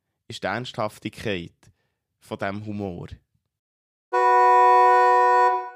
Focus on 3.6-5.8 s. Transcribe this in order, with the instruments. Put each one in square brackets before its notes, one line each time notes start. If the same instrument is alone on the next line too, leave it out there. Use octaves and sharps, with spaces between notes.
[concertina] F#4 B4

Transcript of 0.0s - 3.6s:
ist die Ernsthaftigkeit von diesem Humor.